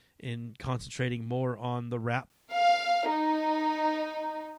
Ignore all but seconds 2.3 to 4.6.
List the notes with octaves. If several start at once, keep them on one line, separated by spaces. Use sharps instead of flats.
F5
D#4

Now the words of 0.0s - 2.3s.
and concentrating more on the rap